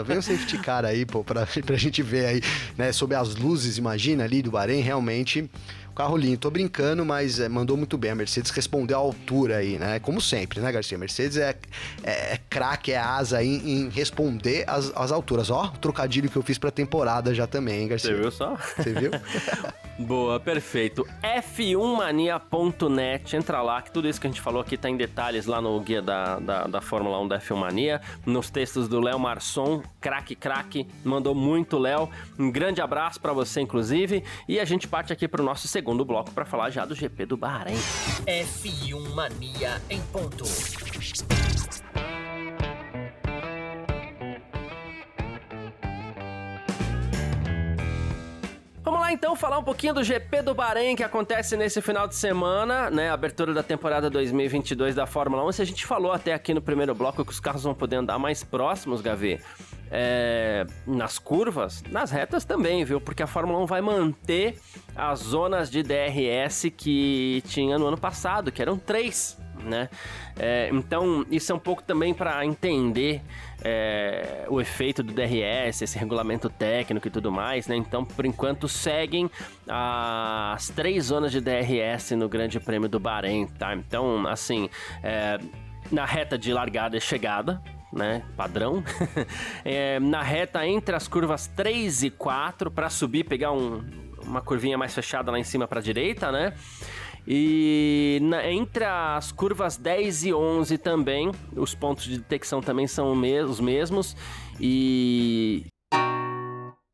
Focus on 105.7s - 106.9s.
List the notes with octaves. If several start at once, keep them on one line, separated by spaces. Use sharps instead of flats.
B2 D4 F#4 G5 A#5